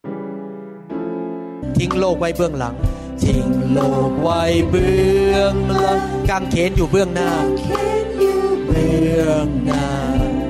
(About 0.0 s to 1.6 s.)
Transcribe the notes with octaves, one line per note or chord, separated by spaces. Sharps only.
C#3 E3 G3
F3 A3 C#4 E4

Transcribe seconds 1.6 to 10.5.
ทิ้งโลกไว้เบื้องหลังทิ้งโลกไว้เบื้องหลังกางเขนอยู่เบื้องหน้าบื้องหน้า